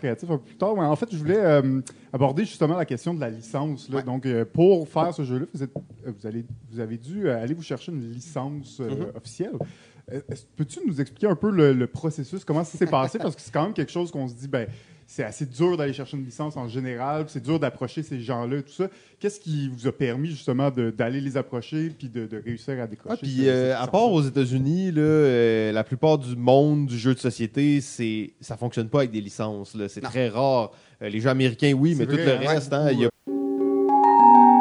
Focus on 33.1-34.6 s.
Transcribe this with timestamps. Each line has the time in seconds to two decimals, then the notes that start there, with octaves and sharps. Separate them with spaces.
33.27 C#4 G4
33.58 C#4 G4
33.89 C#4 G4 G#5
34.04 A#5
34.19 B3 G#5
34.23 G4
34.35 G5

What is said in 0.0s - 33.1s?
créatif un peu plus tard. Mais en fait, je voulais euh, aborder justement la question de la licence. là. Ouais. Donc, euh, pour faire ce jeu-là, vous, êtes- euh, vous, allez, vous avez dû euh, aller vous chercher une licence euh, Mm-hmm. officielle. Peux-tu nous expliquer un peu le, le processus, comment ça s'est passé? Parce que c'est quand même quelque chose qu'on se dit, ben, c'est assez dur d'aller chercher une licence en général, c'est dur d'approcher ces gens-là, tout ça. Qu'est-ce qui vous a permis justement d'aller les approcher puis de, de réussir à décrocher? Ah, puis euh, à part aux États-Unis, euh, la plupart du monde du jeu de société, c'est ça fonctionne pas avec des licences. C'est très rare. Euh, les jeux américains, oui, mais tout le hein, reste, hein, il beaucoup, n'y a